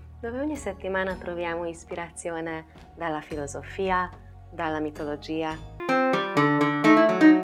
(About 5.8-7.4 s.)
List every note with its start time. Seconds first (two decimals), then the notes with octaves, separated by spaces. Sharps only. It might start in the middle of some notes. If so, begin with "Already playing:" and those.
Already playing: F4
5.89 C4
6.13 G3
6.37 D3
6.61 D3
6.84 A3 D#4
6.97 E4
7.09 F#3
7.21 D#4